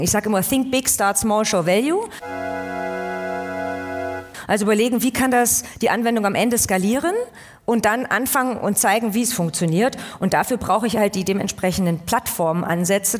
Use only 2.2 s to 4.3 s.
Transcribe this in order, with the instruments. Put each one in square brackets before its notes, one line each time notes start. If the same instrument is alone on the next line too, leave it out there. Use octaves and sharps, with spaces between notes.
[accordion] F#2 B4 E5 F5 G#5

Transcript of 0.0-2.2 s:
Ich sage immer, think big, start small, show value.